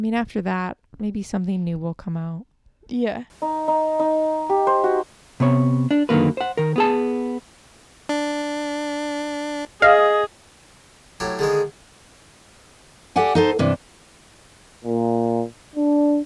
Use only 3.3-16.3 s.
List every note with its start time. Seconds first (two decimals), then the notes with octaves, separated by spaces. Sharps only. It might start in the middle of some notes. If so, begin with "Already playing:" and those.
3.42 D#4
3.68 D#4
4.00 D#4
4.50 G4
4.67 C5
4.84 F#4
5.40 C3 B3 C#5
5.91 D4
6.09 F#2 D3 D#3 A#3 B4
6.37 C5 F#5
6.57 D#3 A#4
6.76 B3 G#4 A5
8.09 D4
9.82 G#4 D#5 F5
11.20 A2 F#3 G4
11.39 D3 D#3 G#3 G#4
13.16 G4 A4 D5 F#5 G#5
13.35 D#4 A4 C5
13.59 G2 C3 E3 D4
14.84 A#2
15.75 D4